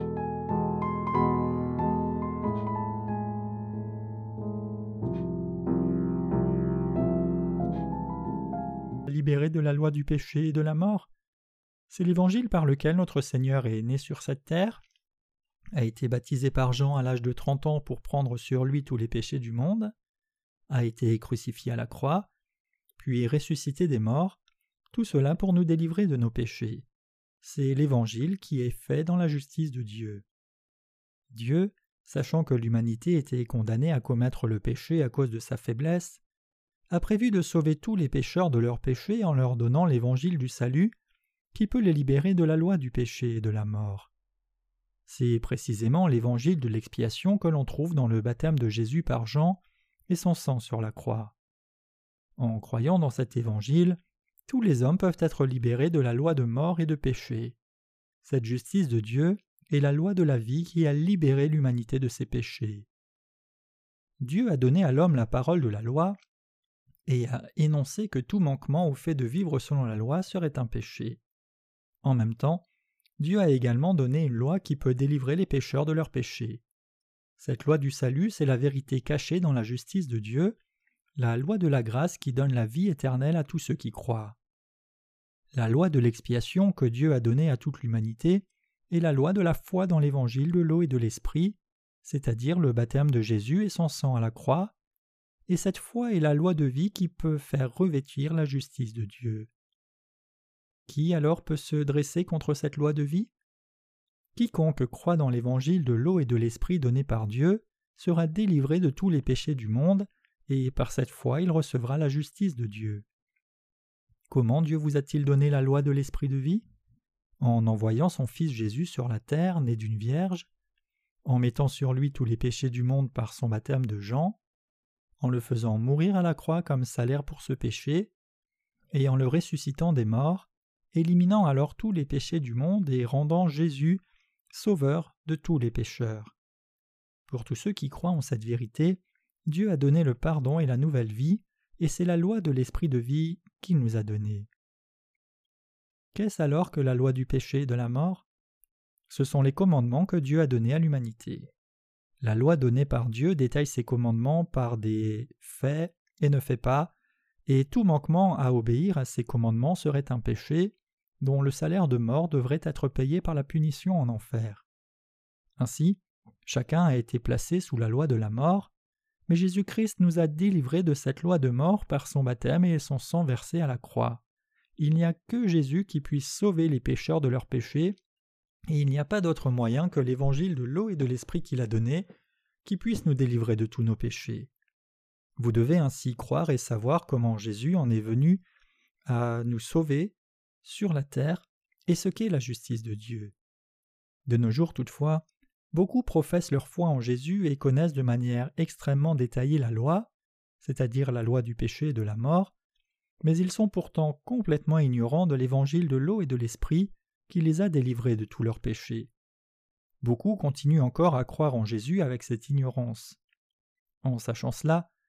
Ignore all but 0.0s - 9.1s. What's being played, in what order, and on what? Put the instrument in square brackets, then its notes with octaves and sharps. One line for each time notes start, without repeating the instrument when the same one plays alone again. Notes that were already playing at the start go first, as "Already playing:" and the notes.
Already playing: [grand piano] E2 B2 G#3 A4
G#5
E2 B2 G#3 A5
C6
C6
E2 B2 G#3 B5
E2 B2 G#3 A5
C6
A2 G#3 B5
B5
A5
A2 G#3 G#5
A2 G#3
A2 G#3
C2 C3 F3
C2 C3 F3
C2 C3 F3
C2 C3 F3 E5
C2 C3 E3 G#3 F5
G#5
A5
B5
C2 C3 E3 G#3 A5
F5
G#5
C3